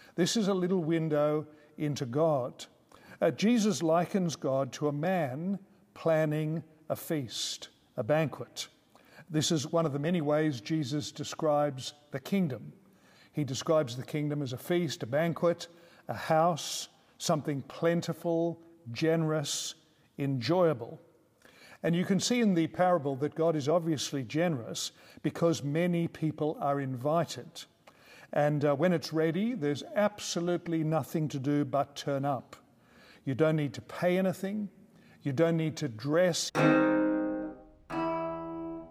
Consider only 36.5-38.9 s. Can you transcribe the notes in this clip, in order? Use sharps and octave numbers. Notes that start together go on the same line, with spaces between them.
D#3 G3 G#3 B3 C4 D#4
E2 E4